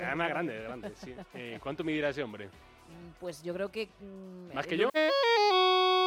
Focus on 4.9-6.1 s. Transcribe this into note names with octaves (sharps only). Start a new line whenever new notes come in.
D#4
C#5
A#4
G#4
F#4